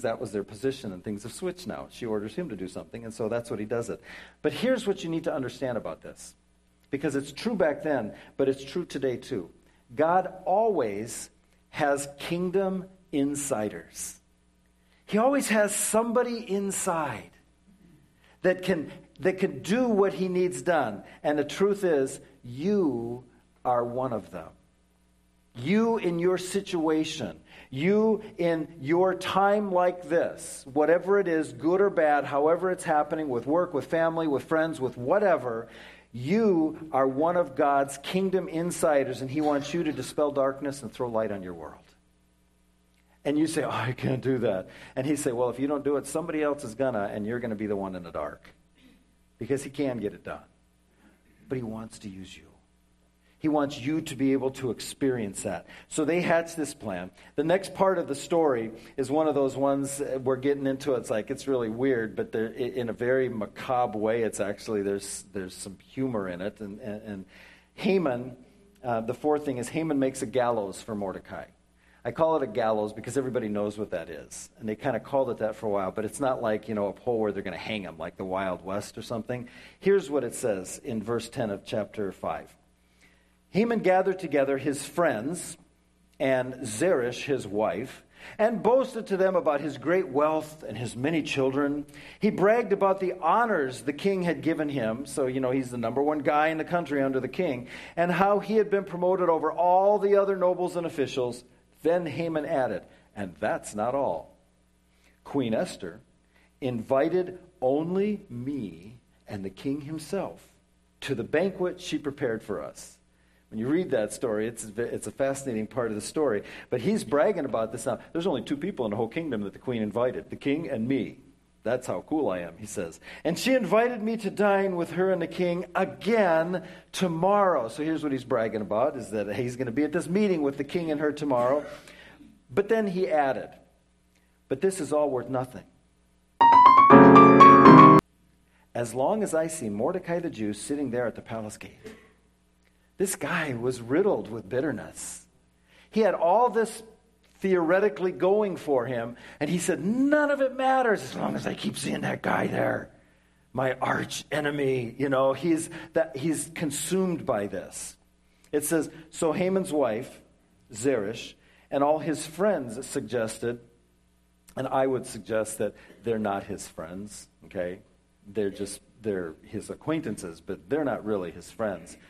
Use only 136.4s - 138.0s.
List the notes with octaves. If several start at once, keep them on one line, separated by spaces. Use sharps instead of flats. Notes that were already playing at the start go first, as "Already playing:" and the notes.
A#5
B5
C6
C#6
F2 C#3 F#3 A3 D6
D6
C#6
C3 D#3 G3 C6
C#6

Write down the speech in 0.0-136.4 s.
that was their position and things have switched now. She orders him to do something, and so that's what he does it. But here's what you need to understand about this because it's true back then, but it's true today too. God always has kingdom insiders, He always has somebody inside that can, that can do what He needs done. And the truth is, you are one of them. You in your situation, you in your time like this, whatever it is, good or bad, however it's happening with work, with family, with friends, with whatever, you are one of God's kingdom insiders, and He wants you to dispel darkness and throw light on your world. And you say, Oh, I can't do that. And He say, Well, if you don't do it, somebody else is gonna, and you're gonna be the one in the dark. Because He can get it done. But He wants to use you. He wants you to be able to experience that. So they hatch this plan. The next part of the story is one of those ones we're getting into. It's like it's really weird, but in a very macabre way. It's actually there's there's some humor in it. And, and, and Haman, uh, the fourth thing is Haman makes a gallows for Mordecai. I call it a gallows because everybody knows what that is. And they kind of called it that for a while, but it's not like, you know, a pole where they're going to hang him like the Wild West or something. Here's what it says in verse 10 of chapter 5. Haman gathered together his friends and Zeresh, his wife, and boasted to them about his great wealth and his many children. He bragged about the honors the king had given him, so, you know, he's the number one guy in the country under the king, and how he had been promoted over all the other nobles and officials. Then Haman added, and that's not all. Queen Esther invited only me and the king himself to the banquet she prepared for us. When you read that story, it's, it's a fascinating part of the story. But he's bragging about this now. There's only two people in the whole kingdom that the queen invited the king and me. That's how cool I am, he says. And she invited me to dine with her and the king again tomorrow. So here's what he's bragging about is that he's going to be at this meeting with the king and her tomorrow. But then he added, But this is all worth nothing.